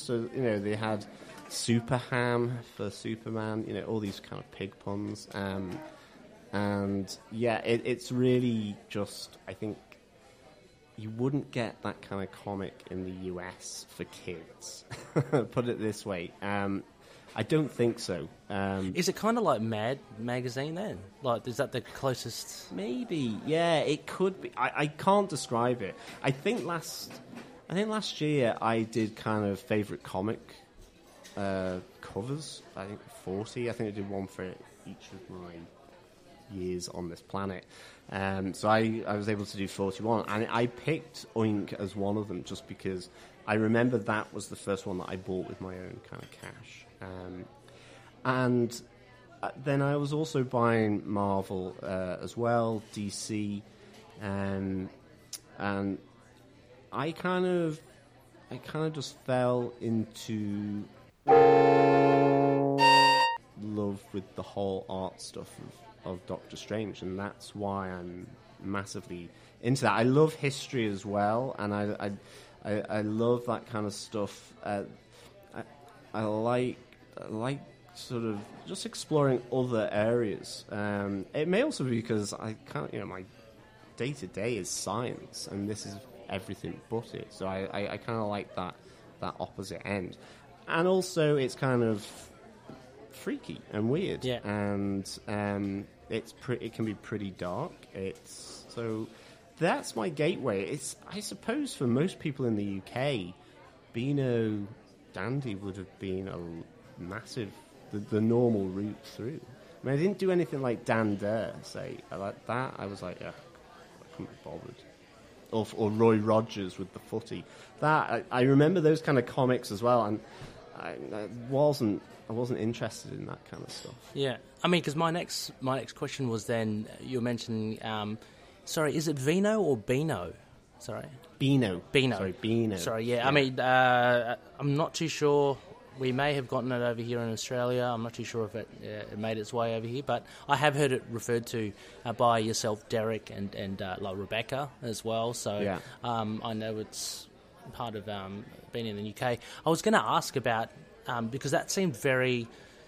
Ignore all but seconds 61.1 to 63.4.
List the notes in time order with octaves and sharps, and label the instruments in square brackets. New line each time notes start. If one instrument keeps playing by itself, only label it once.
[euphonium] C#3 [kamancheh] F4 A4 [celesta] A#4 G5
[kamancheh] C5 [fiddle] A#5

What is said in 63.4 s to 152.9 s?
love with the whole art stuff of, of Doctor Strange, and that's why I'm massively into that. I love history as well, and I, I, I, I love that kind of stuff. Uh, I, I like, I like sort of just exploring other areas. Um, it may also be because I can't, you know, my day to day is science, and this is everything but it. So I, I, I kind of like that that opposite end, and also it's kind of freaky and weird, yeah. and um, it's pre- it can be pretty dark. It's so that's my gateway. It's I suppose for most people in the UK, Beano Dandy would have been a massive the, the normal route through. I mean, I didn't do anything like Dan Dare, say. I like that. I was like, yeah, I couldn't be bothered. Or, or Roy Rogers with the footy. That I, I remember those kind of comics as well, and I, I, wasn't I wasn't interested in that kind of stuff. Yeah, I mean, because my next my next question was then you were mentioning. Um, sorry, is it Vino or Beano? Sorry, Beano. Beano. Sorry, Beano. Sorry, yeah. yeah. I mean, uh, I'm not too sure we may have gotten it over here in Australia. I'm not too sure if it, uh, it made its way over here, but I have heard it referred to uh, by yourself, Derek, and and uh, like Rebecca as well. So Yeah. um, I know it's part of um, being in the UK. I was going to ask about um, because that seemed very